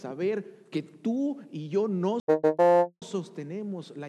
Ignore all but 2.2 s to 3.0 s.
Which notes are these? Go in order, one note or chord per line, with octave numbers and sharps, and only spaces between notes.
D#3
D#3
F3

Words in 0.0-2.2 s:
saber que tú y yo no